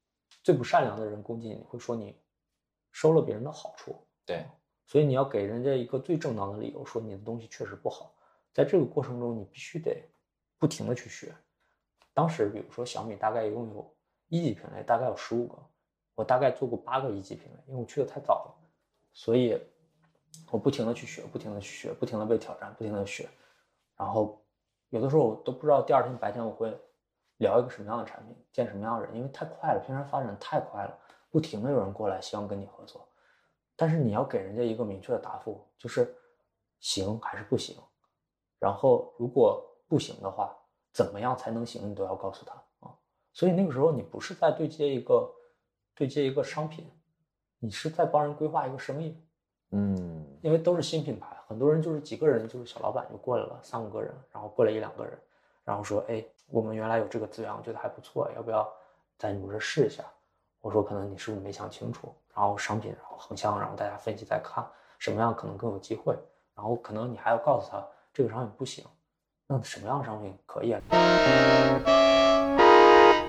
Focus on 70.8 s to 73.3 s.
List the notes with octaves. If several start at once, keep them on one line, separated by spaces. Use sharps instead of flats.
F3 D#4 A#4 E5
C3 C#4
C#4 E5 D6
D#4 F4 G#4 A#4 B5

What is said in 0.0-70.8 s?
最不善良的人攻击你会说你收了别人的好处。对，所以你要给人家一个最正当的理由，说你的东西确实不好。在这个过程中，你必须得不不停的去学。当时比如说小米大概一共有一级品类，大概有十五个，我大概做过八个一级品类，因为我去的太早了，所以我不停的去学，不停的去学，不停的被挑战，不停的学，然后有的时候我都不知道第二天白天我会聊一个什么样的产品，见什么样的人，因为太快了，平台发展太快了，不停的有人过来希望跟你合作，但是你要给人家一个明确的答复，就是行还是不行，然后如果不行的话，怎么样才能行，你都要告诉他啊。所以那个时候你不是在对接一个对接一个商品，你是在帮人规划一个生意，嗯因为都是新品牌，很多人就是几个人就是小老板就过来了，三五个人，然后过来一两个人，然后说，哎，我们原来有这个资源，我觉得还不错，要不要在你们这试一下？我说可能你是不是没想清楚，然后商品，然后横向，然后大家分析再看什么样可能更有机会，然后可能你还要告诉他这个商品不行，那什么样的商品可以啊？